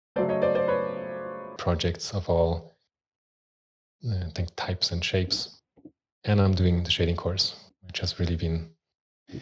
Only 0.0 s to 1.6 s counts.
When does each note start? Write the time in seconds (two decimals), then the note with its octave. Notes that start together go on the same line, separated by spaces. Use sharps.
0.16 C#3 F#3 A3 C5 D5
0.29 C#5 D#5
0.42 C5 D5
0.55 C5 D5
0.68 B4 C#5